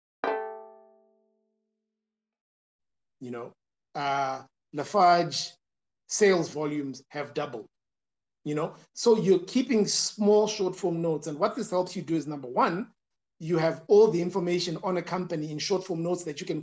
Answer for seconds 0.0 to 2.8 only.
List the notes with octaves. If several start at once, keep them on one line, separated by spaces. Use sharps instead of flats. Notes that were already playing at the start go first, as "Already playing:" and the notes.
A3 G4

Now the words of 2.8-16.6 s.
You know, uh, Lafarge sales volumes have doubled. You know, so you're keeping small short form notes. And what this helps you do is number one, you have all the information on a company in short form notes that you can